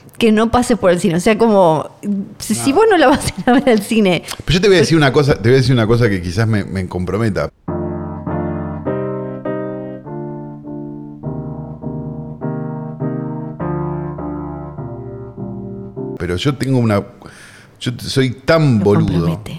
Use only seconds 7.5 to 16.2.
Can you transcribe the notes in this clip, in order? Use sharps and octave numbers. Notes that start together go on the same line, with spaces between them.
F2 D#3 A3 D4 F4
F2 D#3 A3 D4 F4
C3 G3 C4 D#4
C3 G3 C4 D#4
D3 A3 D4 F4
D3 A3 D4 F4
D2 C3 D#3 A#3
D2 C3 D#3 A#3
C3 D#3 A#3 D#4
C3 D#3 A#3 D#4
D2 D3 F3
D2 D3 F3
C2 A#2 G3
C2 A#2 G3
C3 G3 D4 F4